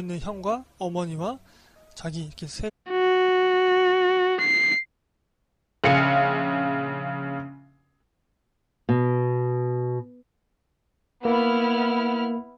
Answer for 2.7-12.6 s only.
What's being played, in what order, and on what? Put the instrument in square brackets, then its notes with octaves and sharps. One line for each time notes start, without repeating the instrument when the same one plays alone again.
[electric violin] F#4
C7
[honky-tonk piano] A#1 C#3 F5 C#7
[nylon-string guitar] B2
[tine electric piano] A#3 [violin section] B3 E4 F6